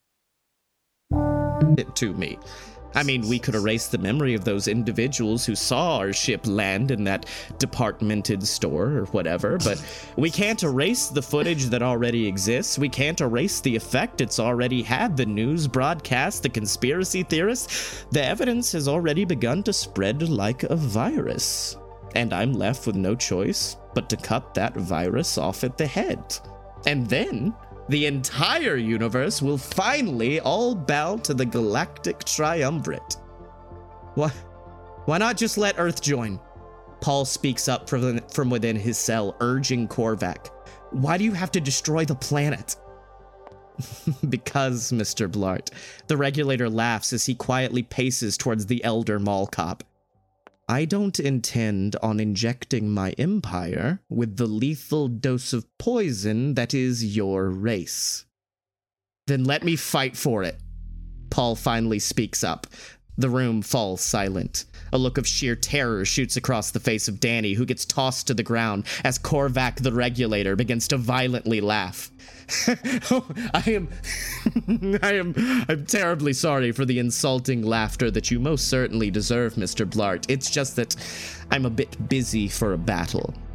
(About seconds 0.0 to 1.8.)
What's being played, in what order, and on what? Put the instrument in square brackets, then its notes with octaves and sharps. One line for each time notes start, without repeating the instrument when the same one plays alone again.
[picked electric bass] D#1 [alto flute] D4
[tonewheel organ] D3 D#3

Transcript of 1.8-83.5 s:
it to me. I mean, we could erase the memory of those individuals who saw our ship land in that departmented store or whatever, but we can't erase the footage that already exists. We can't erase the effect it's already had. The news broadcast, the conspiracy theorists, the evidence has already begun to spread like a virus. And I'm left with no choice but to cut that virus off at the head. And then the entire universe will finally all bow to the galactic triumvirate. Why, why not just let Earth join? Paul speaks up from, from within his cell, urging Korvac. Why do you have to destroy the planet? because, Mr. Blart. The regulator laughs as he quietly paces towards the elder mall cop. I don't intend on injecting my empire with the lethal dose of poison that is your race. Then let me fight for it. Paul finally speaks up. The room falls silent. A look of sheer terror shoots across the face of Danny, who gets tossed to the ground as Korvac the regulator begins to violently laugh. I am I am I'm terribly sorry for the insulting laughter that you most certainly deserve, Mr. Blart. It's just that I'm a bit busy for a battle.